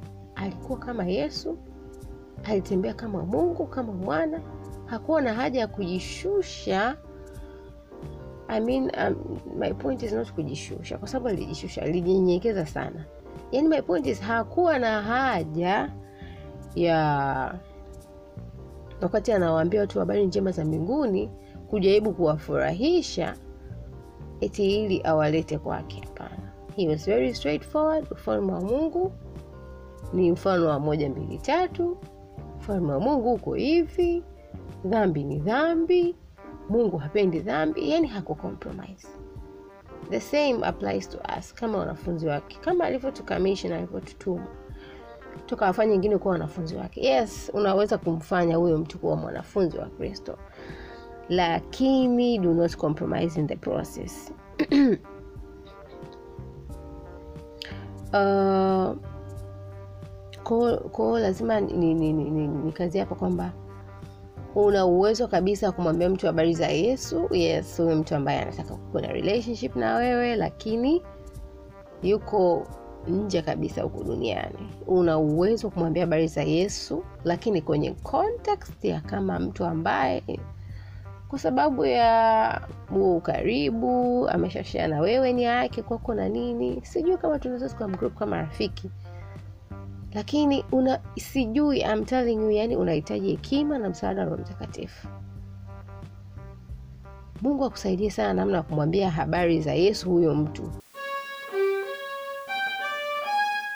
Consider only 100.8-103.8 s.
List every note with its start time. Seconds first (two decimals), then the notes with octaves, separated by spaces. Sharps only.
100.96 C#5
101.52 G4
101.85 C#5
102.49 G5
102.82 D5
103.25 G#5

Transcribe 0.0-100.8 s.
Alikuwa kama yesu alitembea kama mungu kama mwana. Hakuwa na haja ya kujishusha. I mean, um, my point is not kujishusha kwa sababu alijishusha alijinyenyekeza sana. Yani my point is hakuwa na haja ya wakati anawaambia watu habari njema za mbinguni kujaribu kuwafurahisha eti ili awalete kwake hapana. He was very straightforward ufalme wa mungu ni mfano wa moja mbili tatu ufalme wa mungu uko hivi dhambi ni dhambi mungu hapendi dhambi yani haku compromise. The same applies to us kama wanafunzi wake kama alivyotukamisha alivyotutuma. Tukawafanya wengine kuwa wanafunzi wake. Yes unaweza kumfanya huyo mtu kuwa mwanafunzi wa kristo. Lakini do not compromise in the process. Uh, kwao lazima ni, ni, kazi hapa kwamba una uwezo kabisa wa kumwambia mtu habari za yesu. Yes huyo mtu ambaye anataka kuwa na relationship na wewe lakini yuko nje kabisa huku duniani. Una uwezo wa kumwambia habari za yesu lakini kwenye context ya kama mtu ambaye kwa sababu ya huo ukaribu ameshashia na wewe ni yake kwako na nini. Sijui kama tunaweza kama rafiki lakini una sijui I'm telling you yani unahitaji hekima na msaada wa mtakatifu. Mungu akusaidie sana namna ya kumwambia habari za yesu huyo mtu